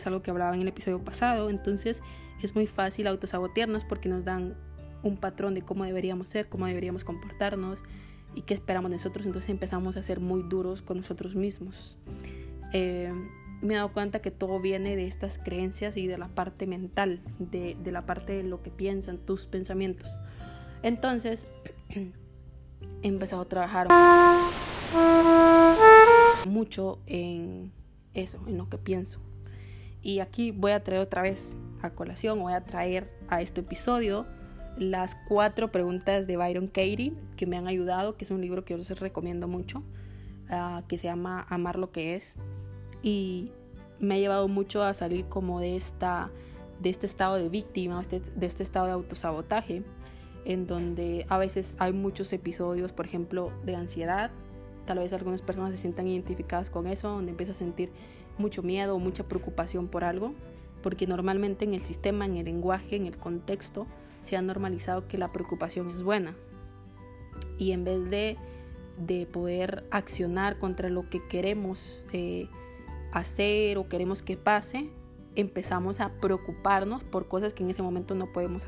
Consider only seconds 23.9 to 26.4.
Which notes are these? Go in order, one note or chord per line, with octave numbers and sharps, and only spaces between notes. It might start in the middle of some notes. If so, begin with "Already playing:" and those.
Already playing: F4
E4
E4
A4
A#4